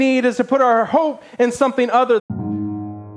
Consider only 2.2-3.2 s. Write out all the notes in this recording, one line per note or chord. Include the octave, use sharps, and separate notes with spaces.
F#2
G#2